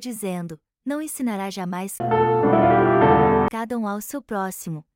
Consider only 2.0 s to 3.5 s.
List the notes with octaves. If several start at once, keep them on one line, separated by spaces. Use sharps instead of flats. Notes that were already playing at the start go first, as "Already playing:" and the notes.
Already playing: B2 A3 F4
A4
E2 B2 G3 D4
E4
F4
G4
G4
E2 D3 G3 A4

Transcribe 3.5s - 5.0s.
cada um ao seu próximo,